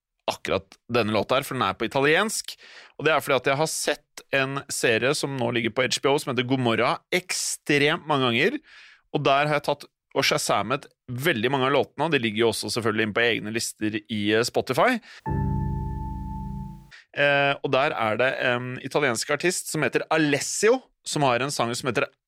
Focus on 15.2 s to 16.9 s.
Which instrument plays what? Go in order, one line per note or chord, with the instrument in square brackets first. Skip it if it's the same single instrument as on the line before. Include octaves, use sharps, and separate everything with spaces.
[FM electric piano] G1 C#2 C#3 E3 G3 A5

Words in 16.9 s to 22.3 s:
Eh, og der er det en italiensk artist som heter Alessio, som har en sang som heter